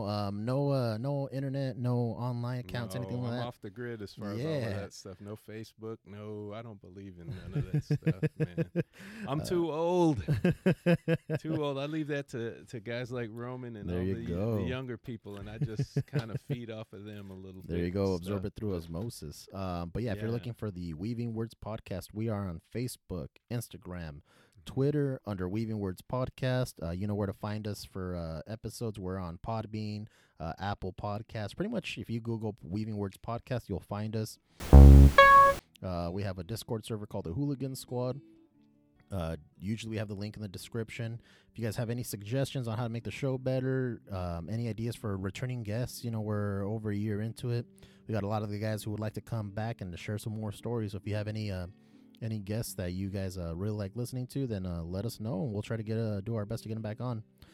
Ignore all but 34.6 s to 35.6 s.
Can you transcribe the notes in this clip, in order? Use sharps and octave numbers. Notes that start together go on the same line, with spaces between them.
C#2
C#5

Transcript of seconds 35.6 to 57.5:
Uh, we have a Discord server called the Hooligan Squad. Uh, usually we have the link in the description. If you guys have any suggestions on how to make the show better, um, any ideas for returning guests, you know, we're over a year into it. We got a lot of the guys who would like to come back and to share some more stories. So if you have any uh, any guests that you guys uh, really like listening to, then uh, let us know and we'll try to get uh, do our best to get them back on.